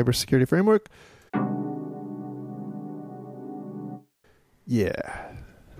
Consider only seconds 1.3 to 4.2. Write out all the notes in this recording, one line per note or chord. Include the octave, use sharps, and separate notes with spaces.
C3 D#3 G3 G#3 D4 F#4